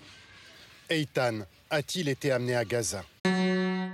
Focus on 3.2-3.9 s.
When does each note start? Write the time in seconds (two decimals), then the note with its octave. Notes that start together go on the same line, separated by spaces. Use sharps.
3.25 F#3